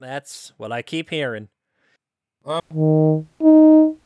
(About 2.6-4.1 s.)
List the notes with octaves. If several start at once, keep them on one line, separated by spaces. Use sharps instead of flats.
D#3
D#4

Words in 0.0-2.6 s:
that's what I keep hearing. I